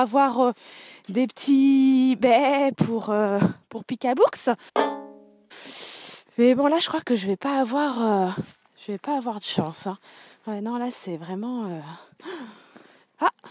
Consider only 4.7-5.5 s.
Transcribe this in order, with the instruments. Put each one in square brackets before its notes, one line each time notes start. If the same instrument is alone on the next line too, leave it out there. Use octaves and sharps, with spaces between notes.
[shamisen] G#3 C#4 D4